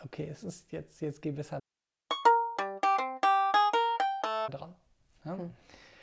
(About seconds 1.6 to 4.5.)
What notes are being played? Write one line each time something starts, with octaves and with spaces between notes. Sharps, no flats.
C#6
A#4
G3
G4
C4
G4
G#4
A#4
G5
A3